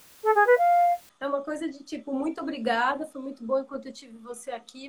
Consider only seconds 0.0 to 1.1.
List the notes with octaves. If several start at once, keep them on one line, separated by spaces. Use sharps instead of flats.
A4
G#4
B4
F5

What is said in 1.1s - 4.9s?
é uma coisa de tipo, muito obrigada, foi muito bom enquanto eu tive você aqui,